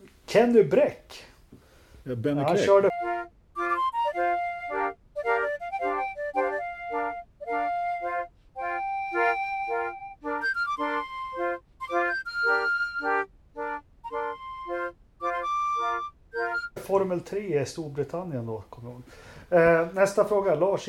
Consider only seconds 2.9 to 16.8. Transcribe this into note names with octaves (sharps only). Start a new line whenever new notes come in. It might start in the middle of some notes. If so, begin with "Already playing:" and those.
Already playing: F5
F4 A#4
F4 C5 D6
D6
C6
A#5
D5
F4 C5 F5
D4 G4 A#4
D5
D4 G4 A#4 F5
D5
F5
G5
D4 G4 C5 F5
G5
D5
D4 G4 C5 G5
F5
D5
F5
D4 A#4
D5
D4 A#4 F5
F4 C5
F4 C5 G5
F4 A#4
F4 A#4
D4 A#4
G6
F6
D6
D4 A#4 C6
F4 C5
C6
F4 C5 D6
G6
F6
D4 G4 A#4
D4 G4 A#4
D4 A#4
A#5
D4 A#4 C6
F4 C5
F4 C5 D6
C6
D6
F4 A#4
F4 A#4 G6
F6